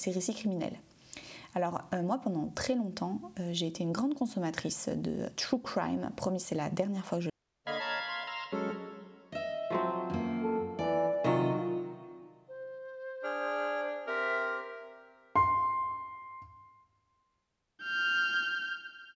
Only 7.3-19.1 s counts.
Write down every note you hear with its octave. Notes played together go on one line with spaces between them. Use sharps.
D3 A#3 D#5 F5 B5 G#6
C#5 A5 A#5
C6
A#5 E6 F6
F#3 G#3 C#4 A4
D#5 E5
F3 F#3 C4
F#2 A#3
A4
E3 D5
C3 D#3 F#3 F4 A4 D#5
C5
D4 G#4 F6
C4 G4 A#4 E5
C6
F6 G6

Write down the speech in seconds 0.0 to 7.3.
criminels. Alors moi pendant très longtemps j'ai été une grande consommatrice de true crime, promis c'est la dernière fois que je